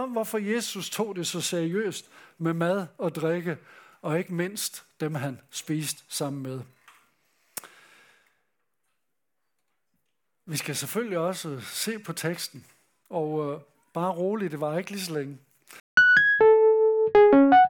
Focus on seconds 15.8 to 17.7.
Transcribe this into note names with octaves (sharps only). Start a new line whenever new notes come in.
F#6
G#6
A4
G#4
C#4
F#5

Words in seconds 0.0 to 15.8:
om, hvorfor Jesus tog det så seriøst med mad og drikke, og ikke mindst dem, han spiste sammen med. Vi skal selvfølgelig også se på teksten, og øh, bare roligt, det var ikke lige så længe.